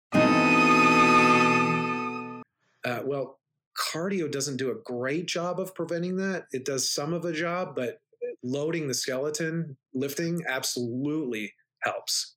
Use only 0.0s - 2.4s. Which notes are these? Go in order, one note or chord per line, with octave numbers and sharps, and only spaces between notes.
B2 E3 C4 D#4 A4 D#6